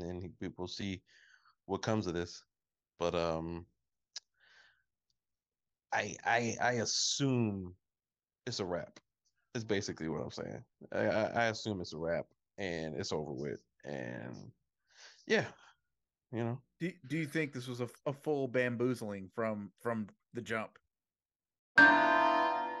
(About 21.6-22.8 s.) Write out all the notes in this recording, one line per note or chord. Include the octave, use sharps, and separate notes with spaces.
B3 D4 E4 F4 A#5 G6